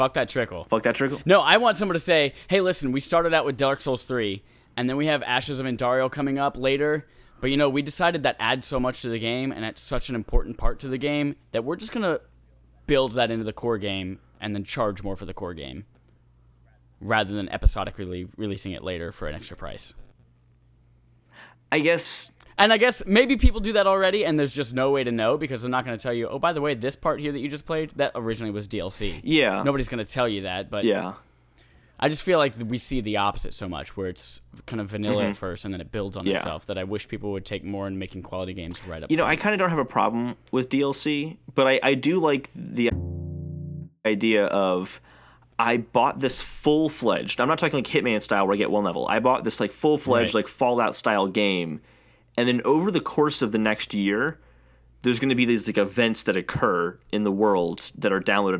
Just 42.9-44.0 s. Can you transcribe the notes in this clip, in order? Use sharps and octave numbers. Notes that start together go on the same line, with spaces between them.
F2 D3